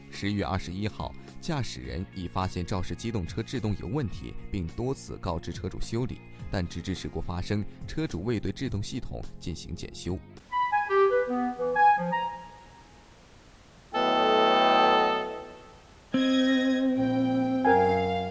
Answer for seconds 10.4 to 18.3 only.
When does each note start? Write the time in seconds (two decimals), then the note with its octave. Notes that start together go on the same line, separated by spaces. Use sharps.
10.52 B5
10.73 G#5
10.89 G4
11.11 B4
11.29 B3
11.58 E3
11.76 G#5
11.98 F3
12.13 A#5
13.94 A2 F#3 B3 A4 D#5 G5
16.14 C4 D#5 G#6 A#6
16.97 A#1 G5
17.65 F#2 A#4 F5 G5 G#5